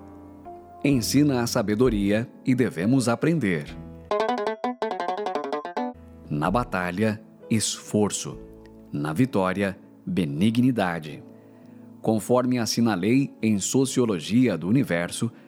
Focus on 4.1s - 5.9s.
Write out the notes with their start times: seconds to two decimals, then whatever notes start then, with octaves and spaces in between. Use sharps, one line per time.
4.11 G#3
4.20 A3
4.29 B3
4.38 G#3
4.47 A3
4.64 B3
4.82 A3
4.91 F#3
5.00 F3
5.08 F#3
5.17 G#3
5.26 F#3
5.35 D3
5.44 C#3
5.52 D3
5.65 F3
5.77 B3 D4